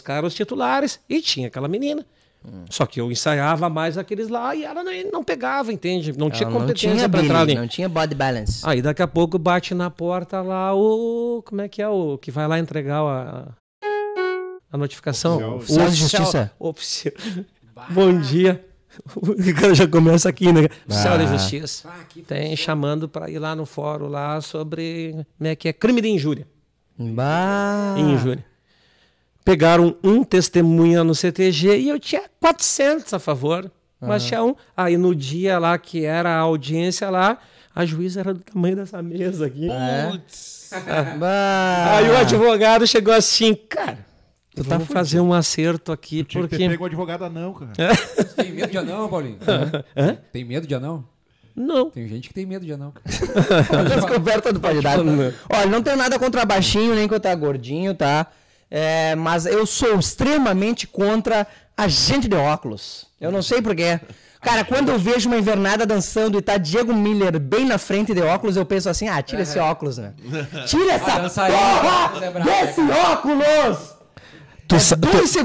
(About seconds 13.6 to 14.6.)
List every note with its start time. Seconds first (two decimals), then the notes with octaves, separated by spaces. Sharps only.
13.83 G#4
14.16 F#4